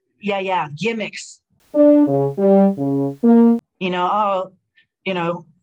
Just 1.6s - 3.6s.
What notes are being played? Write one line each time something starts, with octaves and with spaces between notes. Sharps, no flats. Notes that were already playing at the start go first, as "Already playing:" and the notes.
D4
C#3
G3
C#3
A#3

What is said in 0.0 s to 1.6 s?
yeah, yeah, gimmicks.